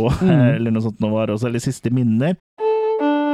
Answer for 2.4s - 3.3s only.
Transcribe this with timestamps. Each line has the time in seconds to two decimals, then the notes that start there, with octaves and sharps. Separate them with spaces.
2.60 A4
3.00 D4